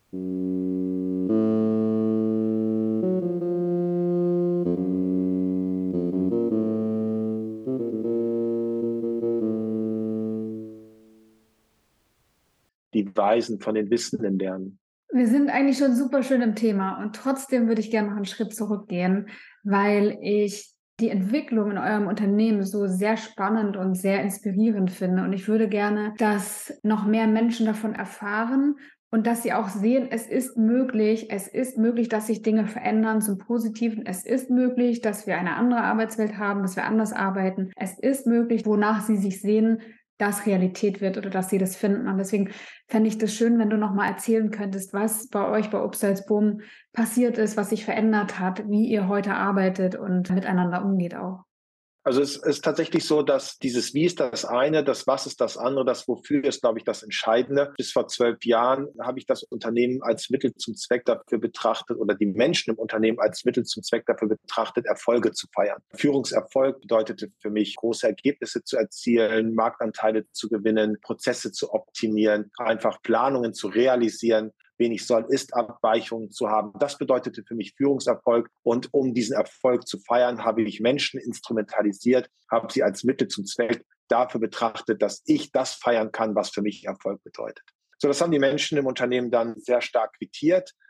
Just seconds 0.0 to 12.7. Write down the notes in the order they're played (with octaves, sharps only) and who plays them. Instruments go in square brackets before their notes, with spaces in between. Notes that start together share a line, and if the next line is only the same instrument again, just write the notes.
[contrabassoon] F#2
A2
F#3
F3
F3
F2
F#2
F2
F#2
A#2
A2
C3
A#2
A2
A#2
A#2
A#2
A#2
A2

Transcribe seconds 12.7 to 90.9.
die Weisen von den Wissenden lernen? Wir sind eigentlich schon super schön im Thema und trotzdem würde ich gerne noch einen Schritt zurückgehen, weil ich die Entwicklung in eurem Unternehmen so sehr spannend und sehr inspirierend finde. Und ich würde gerne, dass noch mehr Menschen davon erfahren und dass sie auch sehen, es ist möglich, es ist möglich, dass sich Dinge verändern zum Positiven. Es ist möglich, dass wir eine andere Arbeitswelt haben, dass wir anders arbeiten. Es ist möglich, wonach sie sich sehen, das Realität wird oder dass sie das finden. Und deswegen fände ich das schön, wenn du noch mal erzählen könntest, was bei euch bei Obstalsboom passiert ist, was sich verändert hat, wie ihr heute arbeitet und miteinander umgeht auch. Also es ist tatsächlich so, dass dieses Wie ist das eine, das Was ist das andere, das Wofür ist, glaube ich, das Entscheidende. Bis vor zwölf Jahren habe ich das Unternehmen als Mittel zum Zweck dafür betrachtet oder die Menschen im Unternehmen als Mittel zum Zweck dafür betrachtet, Erfolge zu feiern. Führungserfolg bedeutete für mich, große Ergebnisse zu erzielen, Marktanteile zu gewinnen, Prozesse zu optimieren, einfach Planungen zu realisieren wenig Soll-Ist-Abweichungen zu haben. Das bedeutete für mich Führungserfolg. Und um diesen Erfolg zu feiern, habe ich Menschen instrumentalisiert, habe sie als Mittel zum Zweck dafür betrachtet, dass ich das feiern kann, was für mich Erfolg bedeutet. So, das haben die Menschen im Unternehmen dann sehr stark quittiert,